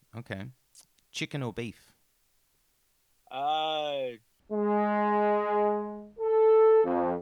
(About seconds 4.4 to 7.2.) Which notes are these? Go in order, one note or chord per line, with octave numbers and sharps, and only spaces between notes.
G#3
A4
F2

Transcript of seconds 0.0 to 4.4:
Okay. Chicken or beef? uh